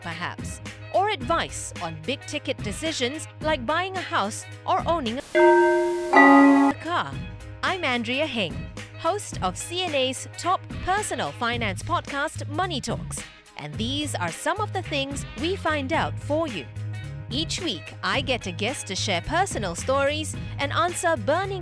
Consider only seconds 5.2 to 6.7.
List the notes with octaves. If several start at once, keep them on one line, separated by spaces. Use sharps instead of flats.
F4 D#5 A#5 G6 C7
C#4 F#4 G4 F5 G#5 A5 C6 D#6